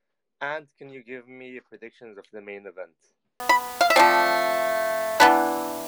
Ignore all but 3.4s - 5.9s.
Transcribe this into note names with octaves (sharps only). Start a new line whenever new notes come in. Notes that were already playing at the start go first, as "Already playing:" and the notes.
Already playing: B3
B5
F5
E5
F3 A3 C4 D5
E3 B3 D4 B4